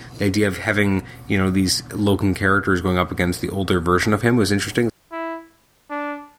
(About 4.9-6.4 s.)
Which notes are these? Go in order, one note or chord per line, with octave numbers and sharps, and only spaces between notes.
E4
D4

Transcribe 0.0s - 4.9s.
the idea of having you know these Logan characters going up against the older version of him was interesting.